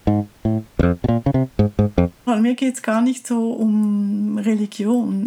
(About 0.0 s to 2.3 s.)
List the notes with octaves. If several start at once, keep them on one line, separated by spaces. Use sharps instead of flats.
G#2
A2
E2
F2
B2
A#2
C#3
C3
G#2
G#2
F2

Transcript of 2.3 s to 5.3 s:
Rolle. Mir geht es gar nicht so um Religion,